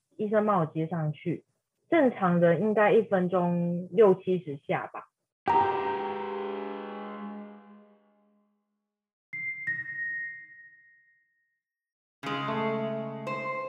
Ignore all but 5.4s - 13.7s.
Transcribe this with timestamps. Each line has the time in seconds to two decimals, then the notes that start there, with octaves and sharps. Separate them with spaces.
5.48 G#3 G4 B4 G5 A#5
9.33 C7
9.67 A#6
12.23 C#3 G#3
12.48 A3
13.27 C5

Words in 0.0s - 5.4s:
医生帮我接上去，正常的应该一分钟六七十下吧，